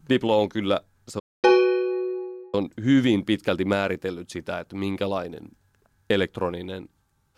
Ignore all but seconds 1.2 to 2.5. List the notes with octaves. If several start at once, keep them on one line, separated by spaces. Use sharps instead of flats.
F#4 B4 G#5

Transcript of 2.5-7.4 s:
on hyvin pitkälti määritellyt sitä, että minkälainen elektroninen